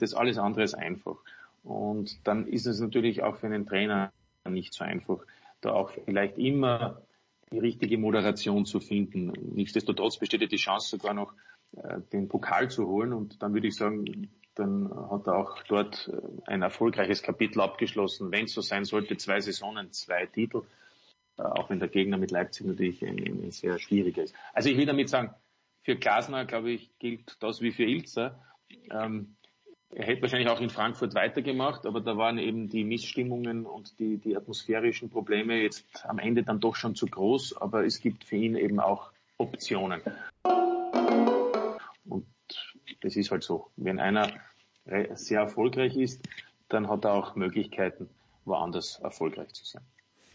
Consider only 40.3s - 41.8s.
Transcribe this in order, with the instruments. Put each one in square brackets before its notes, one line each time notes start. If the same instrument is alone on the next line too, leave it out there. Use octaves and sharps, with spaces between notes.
[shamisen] F4 F#4
B3 E4 F4
A#3 C#4
B4
A3